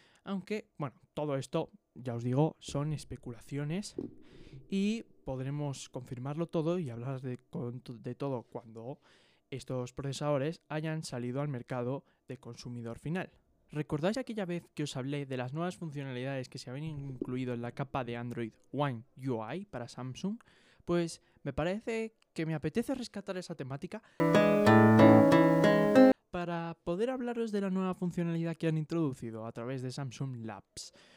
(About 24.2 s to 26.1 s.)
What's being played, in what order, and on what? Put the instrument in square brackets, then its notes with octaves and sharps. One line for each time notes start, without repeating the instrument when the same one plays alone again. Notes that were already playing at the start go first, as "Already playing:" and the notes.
Already playing: [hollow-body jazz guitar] E3 [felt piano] D4
[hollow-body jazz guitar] G#3
A2
[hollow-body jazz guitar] E3 [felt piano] C#4 D#4
[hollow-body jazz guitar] E3
G#3
C4